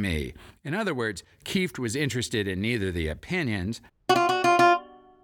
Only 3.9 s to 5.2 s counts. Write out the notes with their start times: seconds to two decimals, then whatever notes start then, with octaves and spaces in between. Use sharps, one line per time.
4.09 F#4
4.16 F4
4.29 F#4
4.44 F4
4.59 F4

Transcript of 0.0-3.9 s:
me. In other words, Kieft was interested in neither the opinions